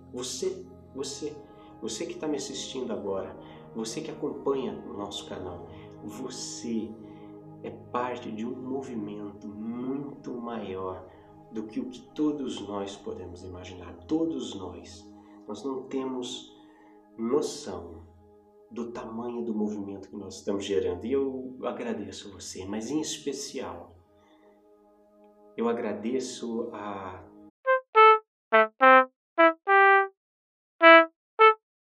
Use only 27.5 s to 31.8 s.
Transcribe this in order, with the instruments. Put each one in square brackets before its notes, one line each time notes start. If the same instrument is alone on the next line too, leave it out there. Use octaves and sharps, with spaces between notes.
[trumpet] C5
A4
A3
C4
E4
G4
E4
A4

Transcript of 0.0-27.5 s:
Você, você, você que está me assistindo agora, você que acompanha o nosso canal, você é parte de um movimento muito maior do que o que todos nós podemos imaginar. Todos nós. Nós não temos noção do tamanho do movimento que nós estamos gerando. E eu agradeço você, mas em especial, eu agradeço a